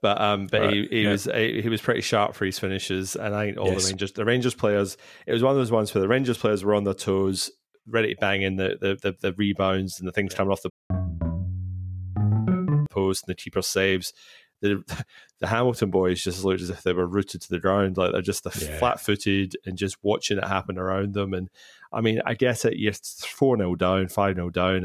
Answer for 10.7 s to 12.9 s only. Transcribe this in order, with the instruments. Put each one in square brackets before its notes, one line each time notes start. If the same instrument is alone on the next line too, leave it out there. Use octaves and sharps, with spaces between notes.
[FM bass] F#2
E2
E2
F#2
G#2
A2
F#3
D3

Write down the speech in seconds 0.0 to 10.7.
But um, but right. he, he yeah. was he was pretty sharp for his finishes, and I think all yes. the Rangers the Rangers players. It was one of those ones where the Rangers players were on their toes, ready to bang in the the, the, the rebounds and the things coming off the